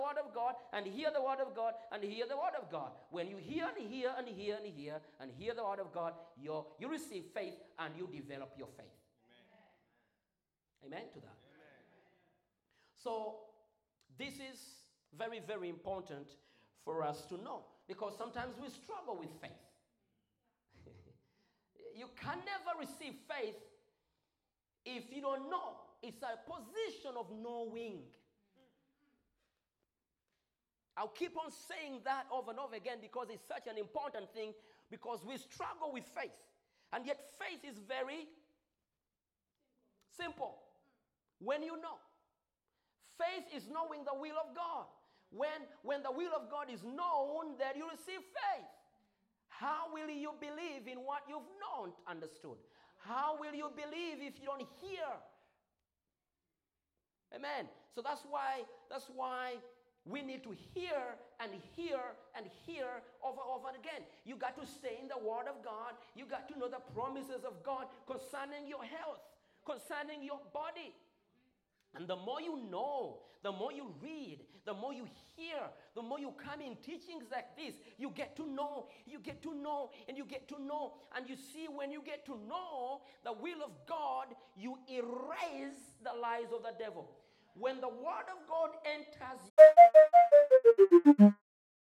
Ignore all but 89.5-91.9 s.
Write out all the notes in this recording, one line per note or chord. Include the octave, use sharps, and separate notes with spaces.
D#5
F5
D#5
F5
D5
C5
A#4
G4
F4
D4
G#3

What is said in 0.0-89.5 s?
word of God and hear the word of God and hear the word of God. When you hear and hear and hear and hear and hear the word of God, you you receive faith and you develop your faith. Amen, Amen to that. Amen. So this is very, very important for us to know because sometimes we struggle with faith you can never receive faith if you don't know. It's a position of knowing. I'll keep on saying that over and over again because it's such an important thing because we struggle with faith. And yet, faith is very simple. When you know, faith is knowing the will of God. When, when the will of God is known, then you receive faith. How will you believe in what you've not understood? How will you believe if you don't hear? Amen. So that's why that's why we need to hear and hear and hear over and over again. You got to stay in the Word of God. You got to know the promises of God concerning your health, concerning your body. And the more you know, the more you read, the more you hear, the more you come in teachings like this, you get to know, you get to know, and you get to know. And you see, when you get to know the will of God, you erase the lies of the devil. When the word of God enters